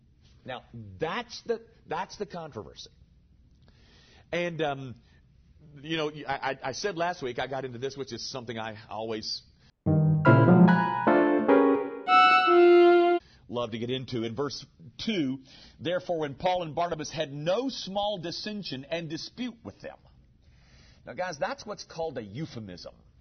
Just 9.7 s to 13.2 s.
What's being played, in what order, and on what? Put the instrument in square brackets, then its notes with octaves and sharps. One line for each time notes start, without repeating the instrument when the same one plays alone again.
[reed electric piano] G2 D#3
A#2 C#3 E4 C5 B5 F6
B2 F3 F#3 G#3
G#5 A#5 B5 F#6
A3 D4 F4 A4 C5
C#4 G4 G#4 A#4 B4
[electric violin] F#5 E6
F4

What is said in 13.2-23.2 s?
love to get into. In verse 2, therefore, when Paul and Barnabas had no small dissension and dispute with them. Now, guys, that's what's called a euphemism.